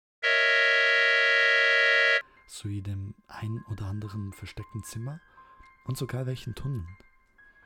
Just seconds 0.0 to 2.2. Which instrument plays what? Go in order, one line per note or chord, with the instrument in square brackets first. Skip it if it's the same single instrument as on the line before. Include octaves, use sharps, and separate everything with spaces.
[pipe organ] A#4 C#5 D#5 E5